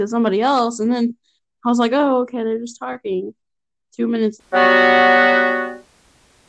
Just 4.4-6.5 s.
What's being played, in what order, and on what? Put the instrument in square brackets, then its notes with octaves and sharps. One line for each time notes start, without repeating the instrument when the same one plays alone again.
[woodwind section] F#3 G3 B3 F#4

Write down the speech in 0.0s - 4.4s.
to somebody else and then I was like, "Oh, okay, they're just talking." 2 minutes